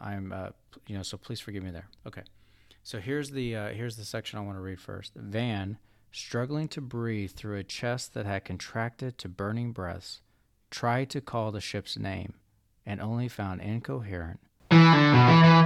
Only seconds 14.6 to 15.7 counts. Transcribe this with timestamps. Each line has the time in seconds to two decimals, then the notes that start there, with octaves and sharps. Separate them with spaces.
14.72 E3
14.93 D3
15.14 B2
15.28 E3
15.44 E3